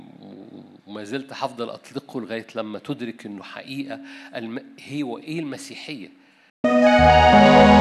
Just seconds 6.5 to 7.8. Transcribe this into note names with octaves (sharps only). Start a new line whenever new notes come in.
B3 D#5
G#5
F#5
D#2
A#5
G#3 C#5
B4
C#5